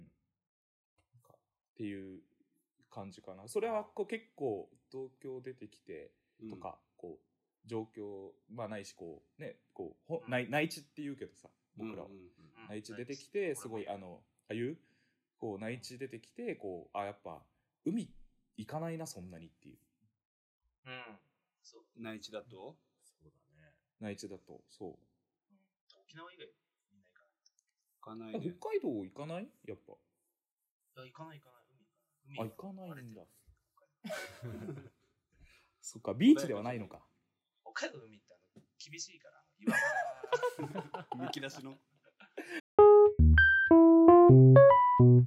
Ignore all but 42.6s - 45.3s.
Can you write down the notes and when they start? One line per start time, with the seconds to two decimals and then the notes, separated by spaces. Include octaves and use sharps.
42.79 G#4
43.19 D#2
43.38 G6
43.71 E4
44.08 F4
44.29 C3
44.56 C#5
44.70 B5
45.00 B2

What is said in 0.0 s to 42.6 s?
なんかっていう感じかな。それはこう結構東京出てきてうん。と。か、こう状況まあないしこうねこうほ内内地って言うけどさ僕らは、うんうんうん。内地出てきてすごいあのああいうこう内地出てきてこうあやっぱ海行かないなそんなにっていう。うん。そう。内地だと？そうだね。内地だとそうん沖縄以外みんな行かない。行かなういね。北海道行かない？やっぱいや、行かない行かない。海行かない。あ行かないんだそっかビーチではないのか北海道の海ってあの厳しいから、岩肌むき出しの。